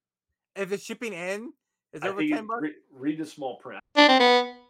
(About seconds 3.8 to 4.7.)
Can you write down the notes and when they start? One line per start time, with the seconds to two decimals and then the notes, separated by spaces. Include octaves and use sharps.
3.97 D4
4.08 C4
4.20 B3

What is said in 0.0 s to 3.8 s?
If it's shipping in, is I over ten bucks. re- read the small print.